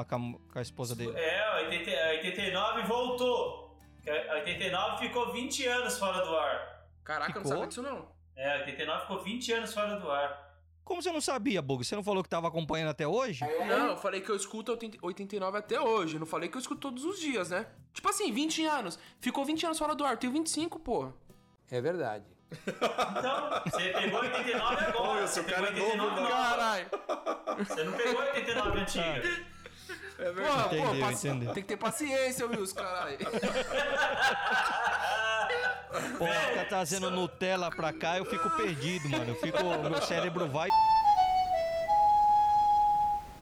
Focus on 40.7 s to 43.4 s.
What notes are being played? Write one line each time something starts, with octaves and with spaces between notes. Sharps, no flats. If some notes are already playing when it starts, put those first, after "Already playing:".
Already playing: A5
G#5
F#5
E5
G#5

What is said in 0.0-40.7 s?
com a, com a esposa dele. É, 80, 89 voltou. A 89 ficou 20 anos fora do ar. Caraca, eu não Ficou? sabia disso não. É, 89 ficou 20 anos fora do ar. Como você não sabia, Bug? Você não falou que tava acompanhando até hoje? Não, eu falei que eu escuto 80 89 até hoje. Não falei que eu escuto todos os dias, né? Tipo assim, 20 anos. Ficou 20 anos fora do ar. Eu tenho 25, pô. É verdade. Então, você pegou 89 agora. Ô, você cara é novo, 89 mano. nova. Caralho. Você não pegou 89 antiga. Porra, pô, Entendeu, paci- tem que ter paciência, Wilson, caralho. Pô, fica trazendo Nutella pra cá, eu fico perdido, mano. Eu fico, meu cérebro vai